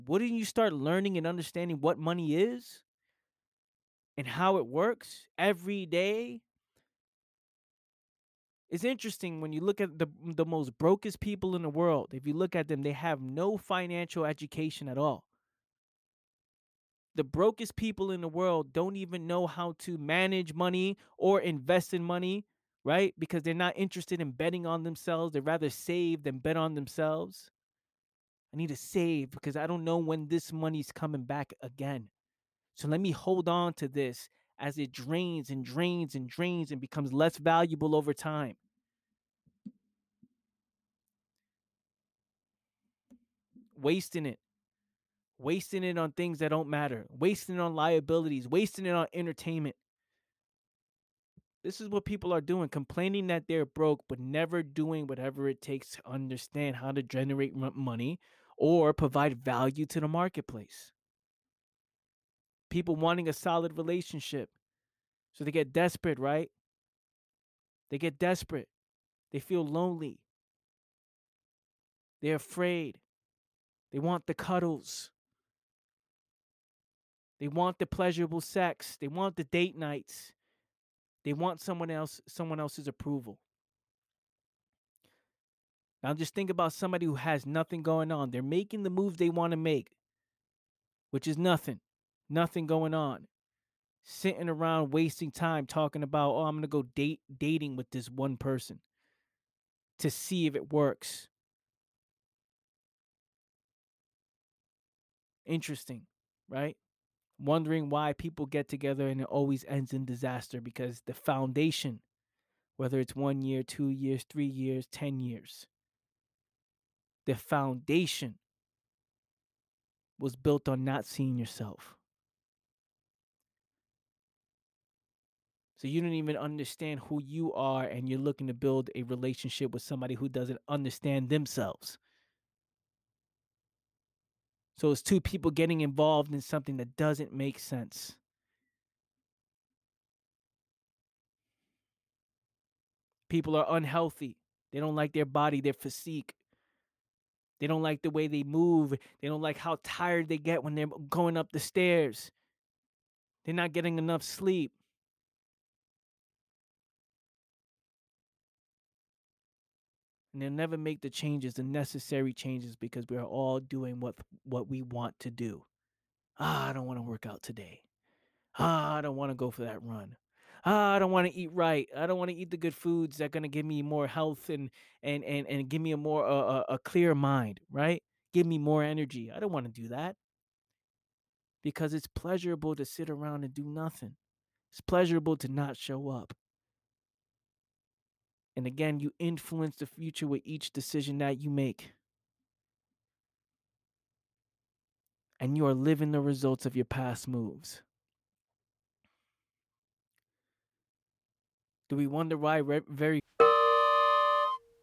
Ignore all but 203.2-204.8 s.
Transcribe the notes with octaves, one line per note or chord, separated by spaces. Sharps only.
A#4 D5 C6 D#6